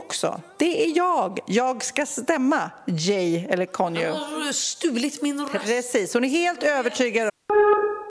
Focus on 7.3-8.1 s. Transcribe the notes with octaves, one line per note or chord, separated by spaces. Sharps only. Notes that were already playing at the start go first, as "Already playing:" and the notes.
G#4